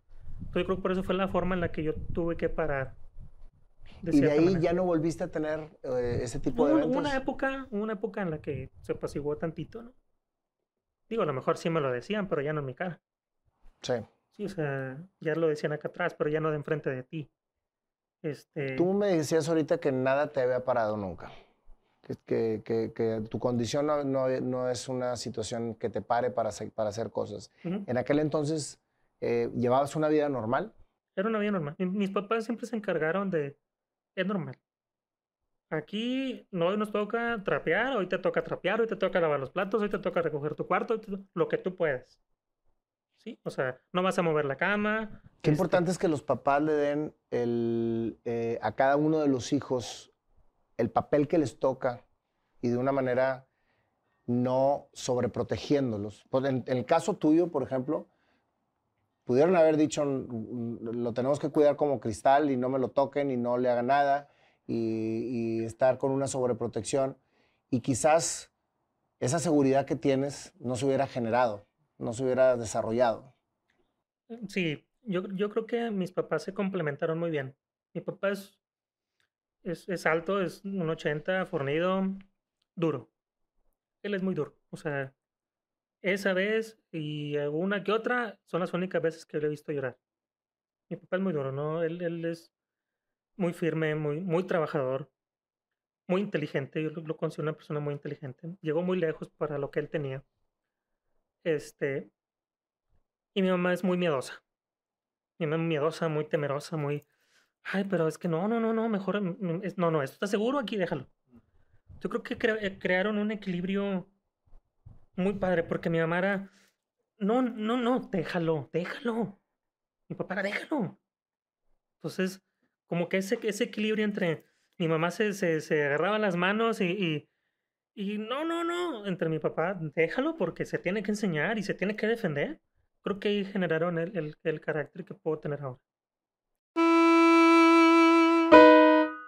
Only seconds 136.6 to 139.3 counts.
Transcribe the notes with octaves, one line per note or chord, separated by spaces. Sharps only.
E4
D#4 B4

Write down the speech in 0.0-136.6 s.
Entonces yo creo que por eso fue la forma en la que yo tuve que parar. y de ahí ya no volviste a tener eh, ese tipo de eventos. Hubo una época, una época en la que se apaciguó tantito, ¿no? Digo, a lo mejor sí me lo decían, pero ya no en mi cara. Sí. Sí, o sea, ya lo decían acá atrás, pero ya no de enfrente de ti. Este... Tú me decías ahorita que nada te había parado nunca. Que, que, que, tu condición no, no, es una situación que te pare para hacer, para hacer cosas. En aquel entonces, eh, ¿llevabas una vida normal? Era una vida normal. Mis papás siempre se encargaron de... Es normal. Aquí no nos toca trapear, hoy te toca trapear, hoy te toca lavar los platos, hoy te toca recoger tu cuarto, lo que tú puedas. ¿sí? O sea, no vas a mover la cama. Qué este importante es que los papás le den el, eh, a cada uno de los hijos el papel que les toca y de una manera no sobreprotegiéndolos. Pues en, el caso tuyo, por ejemplo, pudieron haber dicho, lo tenemos que cuidar como cristal y no me lo toquen y no le hagan nada y, estar con una sobreprotección. Y quizás esa seguridad que tienes no se hubiera generado no se hubiera desarrollado. Sí, yo, yo creo que mis papás se complementaron muy bien. Mi papá es, es, alto, es un 80, fornido, duro. Él es muy duro. O sea, esa vez y una que otra son las únicas veces que le he visto llorar. Mi papá es muy duro, ¿no? Él, él es muy firme, muy, muy trabajador, muy inteligente. Yo lo, lo considero una persona muy inteligente. Llegó muy lejos para lo que él tenía. Este. Y mi mamá es muy miedosa. Mi mamá es miedosa, muy temerosa, muy. Ay, pero es que no, no, no, no, mejor. Mm, mm, no, no, ¿esto está seguro? Aquí déjalo. Yo creo que eh, crearon un equilibrio muy padre, porque mi mamá era. No, no, no, déjalo, déjalo. Mi papá era, déjalo. Entonces, como que ese, ese equilibrio entre. Mi mamá se, se, se agarraba las manos y y no, no, no, entre mi papá, déjalo porque se tiene que enseñar y se tiene que defender. Creo que ahí generaron el, el, carácter que puedo tener ahora.